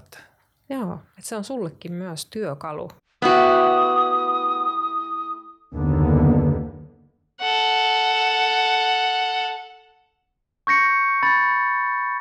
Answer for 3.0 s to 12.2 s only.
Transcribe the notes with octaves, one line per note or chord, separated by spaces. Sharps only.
A3 B3 E4 F#4 G4 D#6
F#1 D#2 D3 B3
A4 F#5
C#6 G6 A#6 C#7
B5 A6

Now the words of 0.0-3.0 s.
Että. Joo, että se on sullekin myös työkalu,